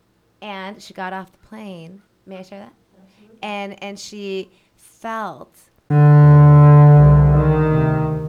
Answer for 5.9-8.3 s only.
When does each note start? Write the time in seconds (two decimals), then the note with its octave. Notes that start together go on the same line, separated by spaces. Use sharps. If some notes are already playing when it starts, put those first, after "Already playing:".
Already playing: D3
6.21 D#2
6.94 C2 C3
7.31 D#3
7.69 D2 C3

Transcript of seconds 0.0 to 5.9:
and she got off the plane. May I share that? And and she felt